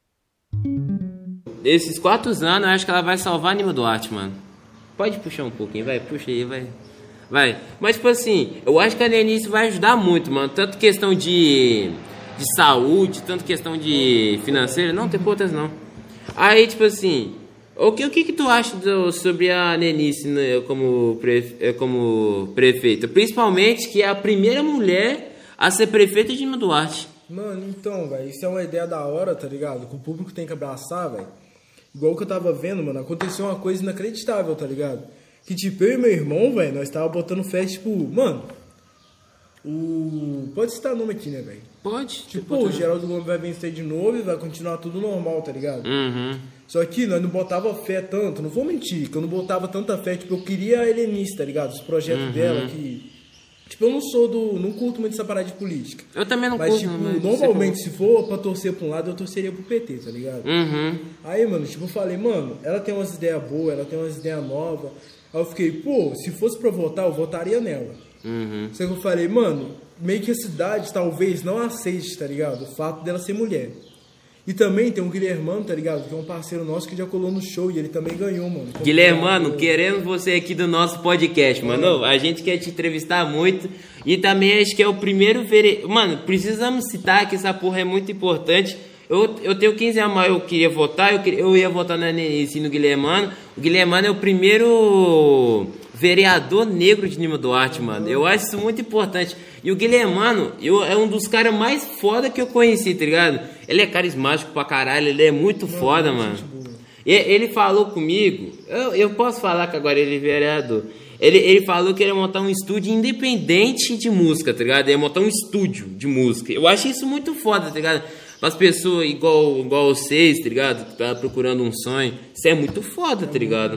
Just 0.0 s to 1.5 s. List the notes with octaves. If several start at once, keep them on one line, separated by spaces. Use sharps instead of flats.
G#2
C#4
C#3
G3
F#3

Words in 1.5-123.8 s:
esses quatro anos, eu acho que ela vai salvar a Lima Duarte, mano. Pode puxar um pouquinho, vai, puxa aí, vai. Vai. Mas, tipo assim, eu acho que a Lenice vai ajudar muito, mano. Tanto questão de, de saúde, tanto questão de financeira. Não, tem outras não. Aí, tipo assim, o que, o que, que tu acha do- sobre a Lenice né, como, pre, eh, como prefeita? Principalmente que é a primeira mulher a ser prefeita de Lima Duarte. Mano, então, velho, isso é uma ideia da hora, tá ligado? Que o público tem que abraçar, velho. Igual que eu tava vendo, mano, aconteceu uma coisa inacreditável, tá ligado? Que tipo, eu e meu irmão, velho, nós tava botando fé, tipo, mano. O. Pode citar nome aqui, né, velho? Pode. Tipo, o Geraldo Gomes vai vencer de novo e vai continuar tudo normal, tá ligado? Uhum. Só que nós não botava fé tanto, não vou mentir, que eu não botava tanta fé, tipo, eu queria a Helenice, tá ligado? Os projetos dela que. Tipo, eu não sou do. não curto muito essa parada de política. Eu também não Mas, curto, tipo, mas normalmente, se for pra torcer pra um lado, eu torceria pro PT, tá ligado? Uhum. Aí, mano, tipo, eu falei, mano, ela tem umas ideias boas, ela tem umas ideias novas. Aí eu fiquei, pô, se fosse pra votar, eu votaria nela. Uhum. Só que eu falei, mano, meio que a cidade talvez não aceite, tá ligado? O fato dela ser mulher. E também tem o Guilhermano, tá ligado? Que é um parceiro nosso que já colou no show e ele também ganhou, mano. Guilhermano, queremos você aqui do nosso podcast, mano. A gente quer te entrevistar muito. E também acho que é o primeiro vere... Mano, precisamos citar que essa porra é muito importante. Eu, eu tenho 15 a mais, eu queria votar, eu, queria- eu ia votar na Nenice e no Guilhermano. O Guilhermano é o primeiro vereador negro de Nima Duarte, mano. Eu acho isso muito importante. E o Guilhermano eu, é um dos caras mais foda que eu conheci, tá ligado? Ele é carismático pra caralho, ele é muito foda, mano. E ele falou comigo, eu, eu posso falar que agora ele é vereador. Ele, ele falou que ele ia montar um estúdio independente de música, tá ligado? Ele ia montar um estúdio de música. Eu acho isso muito foda, tá ligado? As pessoas igual, igual vocês, tá ligado? Que tá procurando um sonho. Isso é muito foda, tá ligado?